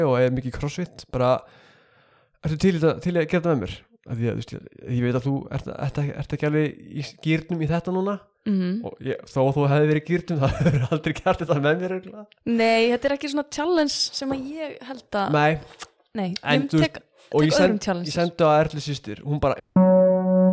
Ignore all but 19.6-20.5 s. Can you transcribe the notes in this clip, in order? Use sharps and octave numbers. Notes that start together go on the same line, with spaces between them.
F#3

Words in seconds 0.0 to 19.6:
og er mikið crossfit bara, ertu til til að gera þetta með mér? Því að, þú veist, ég, veit að þú ert, ert, ert, ekki alveg í gýrnum í þetta núna. Mhm. Og ég, þó að þú hefði verið í gýrnum það hefur aldrei gert þetta með mér örugglega. Nei, þetta er ekki svona challenge sem að ég held að Nei, Nei, En ég þú- tek, og tek ég, send, ég sendi á Erlu sýstir hún bara,